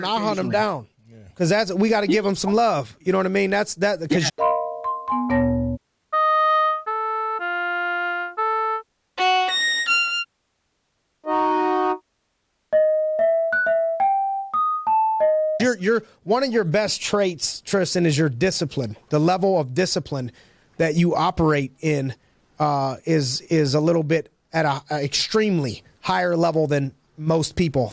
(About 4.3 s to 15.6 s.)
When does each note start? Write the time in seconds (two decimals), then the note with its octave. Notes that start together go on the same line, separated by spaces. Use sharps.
4.38 A#4 D#5 F5 B5 C6
4.84 C6
5.08 B3 G#5 C6
5.29 D2 A#2 B3 C#5 A5 A#6
6.13 D#5
6.87 A4
7.40 F4
8.38 A4
9.17 F#4
9.50 A#6
9.88 F6
11.26 D#4 F#4 D#5
12.73 D#5
13.19 E5
13.53 F#6
13.66 E5
14.00 G5
14.54 D#6
14.87 A5
15.20 D#5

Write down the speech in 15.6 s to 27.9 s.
you're you're one of your best traits, Tristan, is your discipline. The level of discipline that you operate in uh, is is a little bit at a, a extremely higher level than most people